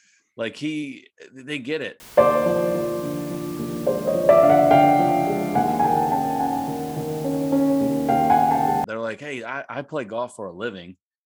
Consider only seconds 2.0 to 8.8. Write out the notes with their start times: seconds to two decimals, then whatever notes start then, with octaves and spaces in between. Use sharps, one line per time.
2.17 D#2 C5 D5
2.46 F3
2.74 F3
3.02 D3
3.30 F3
3.59 D#2
3.86 G#3 C5 D5
4.07 C#5 D#5
4.15 F3
4.29 D5 E5
4.43 D3 F5
4.50 E5 F#5
4.71 D3 F5 G5
4.99 F3
5.27 G#3
5.55 D#2 F#5 G#5
5.80 G#5
5.84 D#3 G5 A5
6.12 C#4 G5 A5
6.39 C#4 F#5 G#5
6.68 D#3
6.96 D#3
7.24 C#4
7.52 C#4
7.80 D#2
8.09 D#2 F5 G5
8.30 F#5 G#5
8.37 C#4
8.51 G5 A5
8.65 G#3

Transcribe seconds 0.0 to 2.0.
like he they get it.